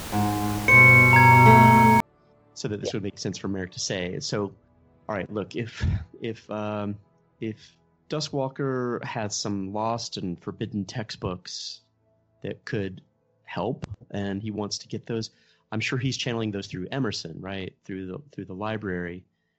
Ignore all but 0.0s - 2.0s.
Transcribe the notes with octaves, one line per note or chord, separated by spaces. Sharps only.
G#2
G2 B2 C5 C#7
A#5 G#6
A3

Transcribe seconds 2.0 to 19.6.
so that this Yeah. would make sense for Marrek to say. So, all right, look if if um, if Duskwalker had some lost and forbidden textbooks that could help, and he wants to get those, I'm sure he's channeling those through Emerson, right through the through the library.